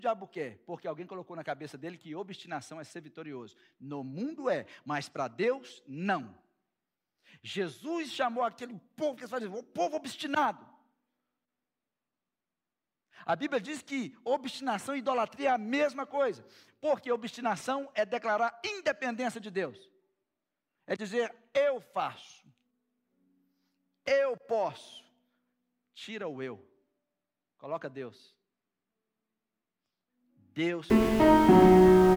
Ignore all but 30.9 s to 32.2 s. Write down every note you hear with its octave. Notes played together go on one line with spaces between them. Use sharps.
A3
D#4
F#3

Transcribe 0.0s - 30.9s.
diabo quer, porque alguém colocou na cabeça dele que obstinação é ser vitorioso. No mundo é, mas para Deus, não. Jesus chamou aquele povo que faz o povo obstinado. A Bíblia diz que obstinação e idolatria é a mesma coisa, porque obstinação é declarar independência de Deus, é dizer eu faço, eu posso, tira o eu, coloca Deus. Deus